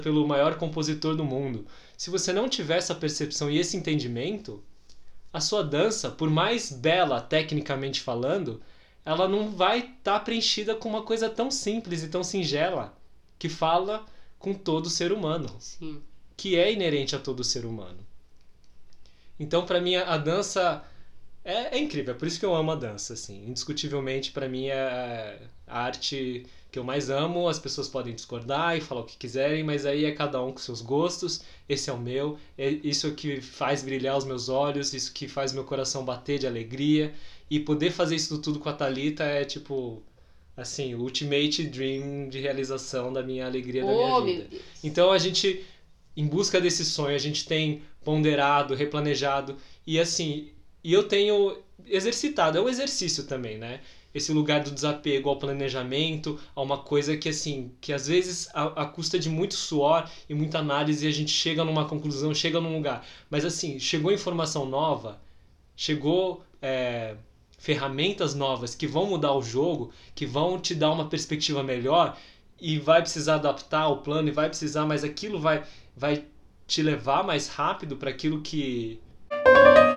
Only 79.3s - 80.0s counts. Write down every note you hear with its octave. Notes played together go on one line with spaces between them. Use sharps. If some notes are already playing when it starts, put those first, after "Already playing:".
Already playing: D5
C5
C#5
D5
D#5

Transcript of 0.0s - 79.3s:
pelo maior compositor do mundo. Se você não tiver essa percepção e esse entendimento, a sua dança, por mais bela tecnicamente falando, ela não vai estar tá preenchida com uma coisa tão simples e tão singela que fala com todo ser humano, Sim. que é inerente a todo ser humano. Então, para mim, a dança é, é, incrível. É por isso que eu amo a dança, assim. Indiscutivelmente, para mim, é a arte que eu mais amo. As pessoas podem discordar e falar o que quiserem, mas aí é cada um com seus gostos. Esse é o meu. É isso que faz brilhar os meus olhos, isso que faz meu coração bater de alegria. E poder fazer isso tudo com a Thalita é tipo... Assim, o ultimate dream de realização da minha alegria, da Oh, minha meu vida. Então a gente, em busca desse sonho, a gente tem ponderado, replanejado e assim, e eu tenho exercitado, é um exercício também, né? Esse lugar do desapego ao planejamento, a uma coisa que assim, que às vezes a, a custa de muito suor e muita análise a gente chega numa conclusão, chega num lugar. Mas assim, chegou informação nova, chegou é, ferramentas novas que vão mudar o jogo, que vão te dar uma perspectiva melhor e vai precisar adaptar o plano e vai precisar, mas aquilo vai, vai te levar mais rápido para aquilo que,